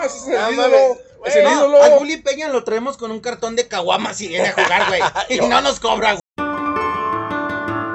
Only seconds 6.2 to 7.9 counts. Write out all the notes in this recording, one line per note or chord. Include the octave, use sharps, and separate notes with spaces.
D4 D6
D4 C6
D6
A4 C6
A3
A2
D4
D4
A2